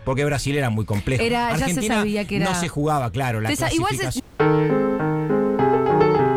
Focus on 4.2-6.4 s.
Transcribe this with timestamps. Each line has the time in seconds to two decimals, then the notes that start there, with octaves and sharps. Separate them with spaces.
4.40 D#3 A4
4.70 G#3 C4
4.99 D#3
5.29 G#3 C4
5.59 C3 G#4
5.73 A4
5.86 D#3 F#3 G#4
6.00 A4
6.15 C3 G#4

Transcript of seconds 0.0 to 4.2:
Porque Brasil era muy complejo. Era- ya se Argentina sabía que era- no se jugaba, claro, la Entonces, igual se-